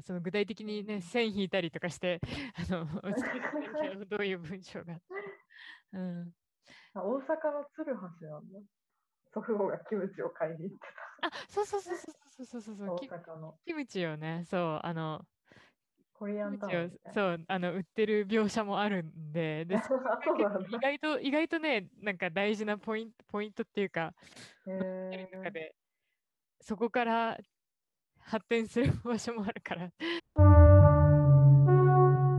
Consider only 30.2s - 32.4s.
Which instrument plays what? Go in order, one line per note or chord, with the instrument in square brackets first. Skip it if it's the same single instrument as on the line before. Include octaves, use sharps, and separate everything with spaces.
[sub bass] F#2 [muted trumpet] D4
[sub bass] E2
F#2
[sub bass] D3 [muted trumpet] D4
[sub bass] C#3
[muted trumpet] F#4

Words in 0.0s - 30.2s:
その具体的にね、線引いたりとかして、あの、ど どういう文章が。うん。あ大阪の鶴橋なんだ。祖父母がキムチを買いに行ってあ、そうそうそうそうそうそうそうキムチをね、そう、あの、コリアンタウン。そうあの売ってる描写もあるんで、で意外と意外とね、なんか大事なポイントポイントっていうか、中ーでそこから発展する場所もあるから。